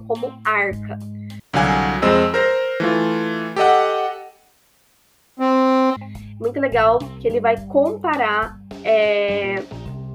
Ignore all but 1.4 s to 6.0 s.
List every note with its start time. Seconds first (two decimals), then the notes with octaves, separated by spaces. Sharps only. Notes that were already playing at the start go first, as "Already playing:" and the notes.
1.53 C2 D3 F#3 F5 G#5
2.02 F2 G#3 C4 D#5 E6
2.34 A#4 C5 A#6
2.80 E3 A3 F4
3.56 G4 A4 D#5 F#5
5.39 C4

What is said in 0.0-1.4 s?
como arca.